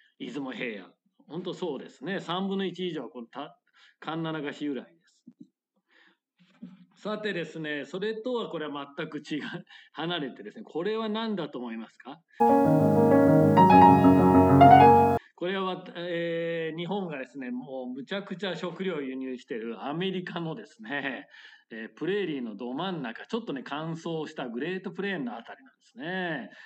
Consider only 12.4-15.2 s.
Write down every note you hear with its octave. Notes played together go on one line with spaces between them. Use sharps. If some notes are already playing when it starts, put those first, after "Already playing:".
Already playing: A#3 G#5
C#4
D#3
G#2
A#3
C#4
D#3
G#2
F#3 A#5
F#2 G#5
A#5
C#3
F#2
F#3
F#2
C#3
F5
F#2
F#5
A#3 G#5